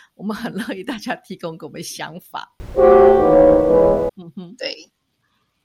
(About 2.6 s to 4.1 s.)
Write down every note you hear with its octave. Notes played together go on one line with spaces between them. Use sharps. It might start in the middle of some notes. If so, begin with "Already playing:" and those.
A2 F#4 G4 C5
D#2 E3 D#4 B4 C#5
E3 G#3 B3 B4 C#5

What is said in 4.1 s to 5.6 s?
嗯哼。对，